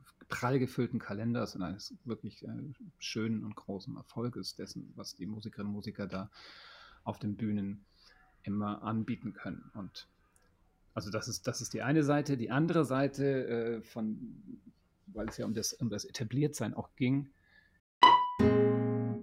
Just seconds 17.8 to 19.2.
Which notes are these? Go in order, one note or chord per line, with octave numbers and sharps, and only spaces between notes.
B5
A#2 G#3 C4